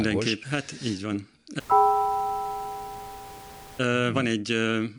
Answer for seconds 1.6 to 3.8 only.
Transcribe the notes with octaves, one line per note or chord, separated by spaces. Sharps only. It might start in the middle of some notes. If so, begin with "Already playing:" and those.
G#4 G5 B5 E6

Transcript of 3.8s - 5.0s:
Van egy